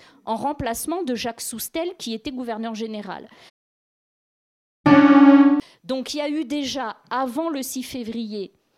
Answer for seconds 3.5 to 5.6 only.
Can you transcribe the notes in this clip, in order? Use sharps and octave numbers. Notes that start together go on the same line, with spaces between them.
C#4 D4 F#5